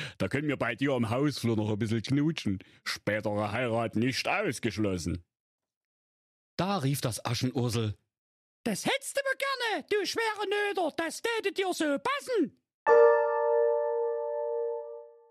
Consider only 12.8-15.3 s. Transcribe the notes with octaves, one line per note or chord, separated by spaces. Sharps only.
A#4 D5 A5